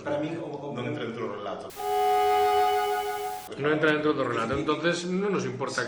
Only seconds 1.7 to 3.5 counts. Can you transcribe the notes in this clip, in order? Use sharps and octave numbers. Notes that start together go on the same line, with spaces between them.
G#4 F#5